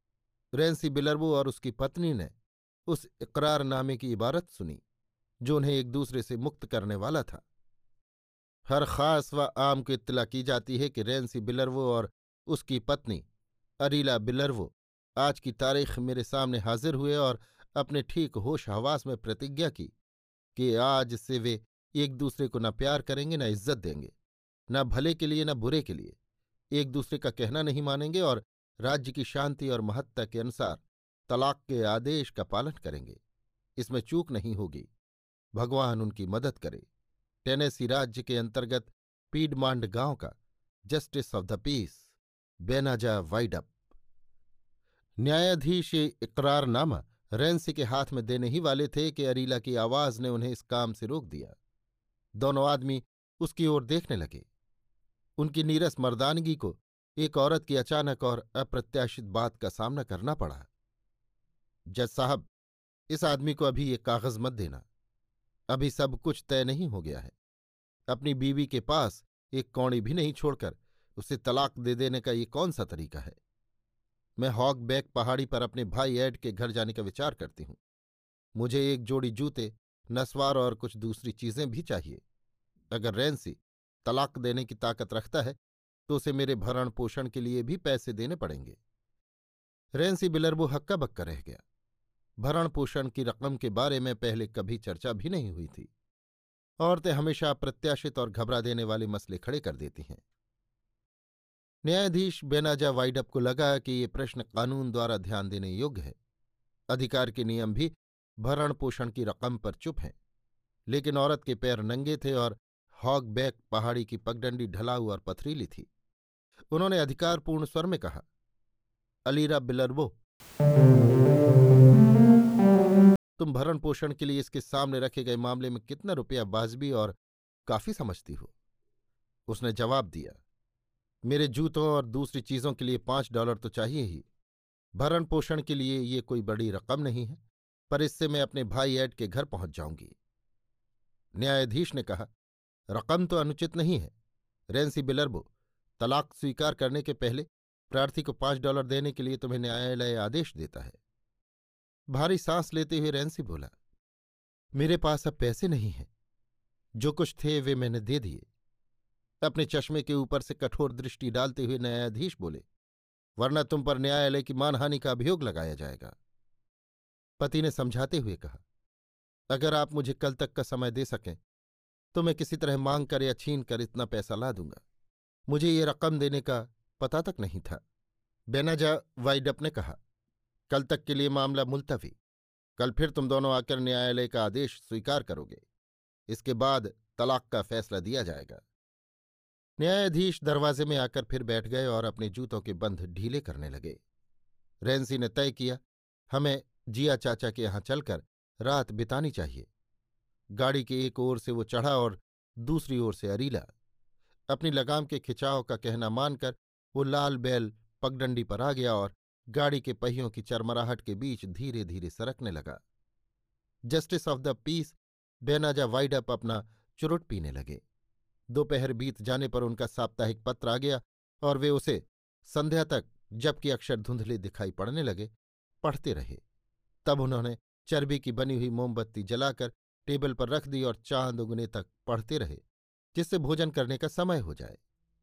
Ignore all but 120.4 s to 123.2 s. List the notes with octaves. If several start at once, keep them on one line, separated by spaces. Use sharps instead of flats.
D3
C3
A#2
C3
D3
C3
C3
A3
A#3
G3
F#3
G3